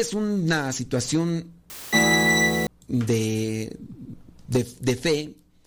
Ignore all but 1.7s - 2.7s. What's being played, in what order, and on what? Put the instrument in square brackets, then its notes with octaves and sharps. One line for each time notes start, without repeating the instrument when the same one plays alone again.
[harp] D2 E3 E4 [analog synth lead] B6